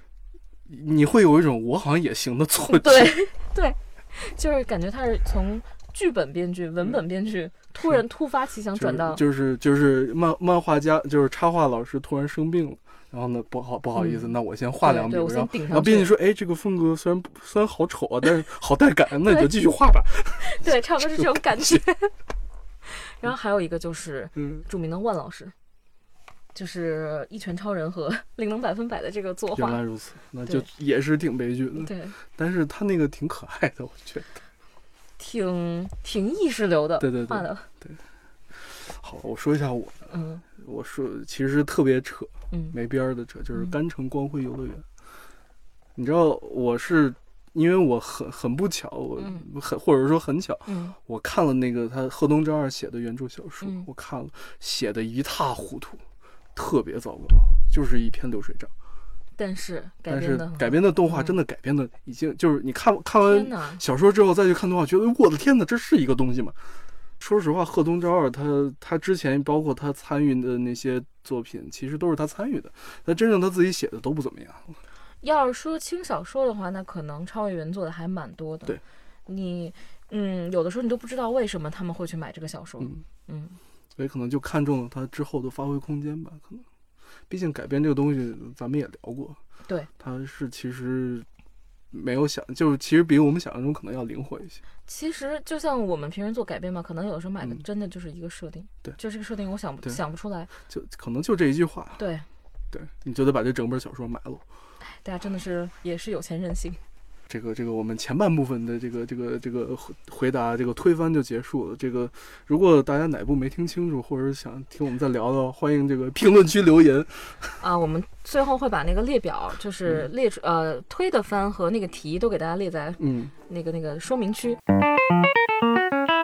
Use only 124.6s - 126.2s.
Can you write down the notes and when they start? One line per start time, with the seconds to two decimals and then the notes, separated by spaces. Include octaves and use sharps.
124.69 G2
124.82 D4
124.97 C5
125.10 F3
125.24 C#5
125.36 A#4
125.49 A4
125.62 A#3
125.76 F#4
125.92 C#4
126.09 E4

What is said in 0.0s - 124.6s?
你会有一种我好像也行的错觉。对对，就是感觉他是从剧本编剧、文本编剧突然突发奇想转到，就是就是漫漫画家就是插画老师突然生病了，然后呢不好不好意思，嗯。那我先画两笔，然后编辑说，哎，这个风格虽然虽然好丑啊，但是好带感， 那你就继续画吧。对，差不多是这种感觉。然后还有一个就是嗯，著名的万老师，就是《一拳超人》和《灵能百分百》的这个作画。原来，如此，那就也是挺悲剧的，对，但是他那个挺可爱的，我觉得。挺挺意识流的，对对对画的，好，我说一下我，嗯。我说其实特别扯，嗯。没边儿的车，就是嗯。甘城光辉游乐园。你知道我是因为我很很不巧，我嗯。很或者说很巧，嗯。我看了那个他贺东真二写的原著小说，嗯。我看了，写的一塌糊涂，特别糟糕，就是一篇流水账。但是但是改编的动画嗯。真的改编的已经就是你看看完，小说之后再去看动画，觉得我的天哪，这是一个东西吗？说实话，贺东昭二他他之前包括他参与的那些作品，其实都是他参与的，但真正他自己写的都不怎么样。要是说轻小说的话，那可能超越原作的还蛮多的。对，你嗯，有的时候你都不知道为什么他们会去买这个小说。嗯，嗯所以可能就看中了他之后的发挥空间吧。可能，毕竟改编这个东西，咱们也聊过，对，他是其实没有想，就是其实比我们想象中可能要灵活一些。其实就像我们平时做改编嘛，可能有的时候买的嗯真的就是一个设定，对就这个设定我想不想不出来。就可能就这一句话，对，对，你就得把这整本小说买了。大家真的是也是有钱任性。这个这个我们前半部分的这个这个这个回回答这个推翻就结束了。这个如果大家哪部没听清楚，或者是想听我们再聊的，欢迎这个评论区留言。啊，我们最后会把那个列表，就是列出呃推的番和那个题都给大家列在嗯，那个那个说明区。